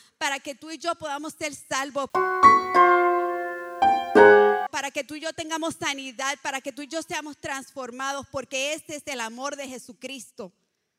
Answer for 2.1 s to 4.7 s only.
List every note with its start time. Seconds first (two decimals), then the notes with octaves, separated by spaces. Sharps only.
2.15 F#4 C6
2.43 C#6 B6
2.74 F4 C5
3.82 G5
4.15 G#3 G4 C5 F#5 G#5 A#5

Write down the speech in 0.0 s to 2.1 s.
Para que tú y yo podamos ser salvos.